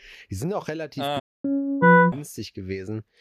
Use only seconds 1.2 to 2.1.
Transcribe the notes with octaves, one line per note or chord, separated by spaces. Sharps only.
C#4
F3 B4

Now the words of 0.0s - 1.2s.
Die sind auch relativ Ah.